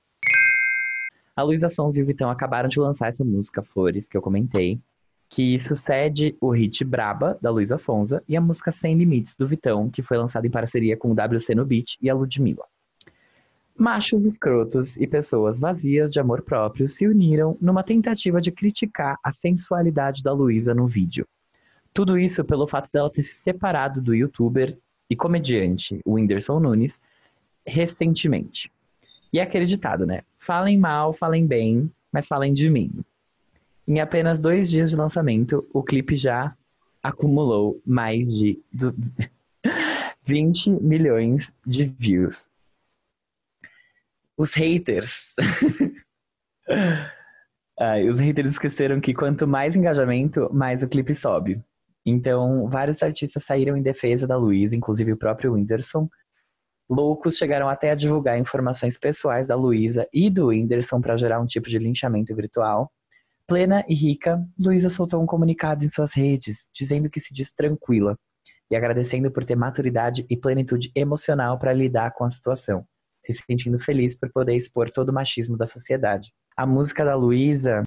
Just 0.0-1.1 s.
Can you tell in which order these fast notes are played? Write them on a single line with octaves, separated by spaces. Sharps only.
C#7 C7 D#7 G6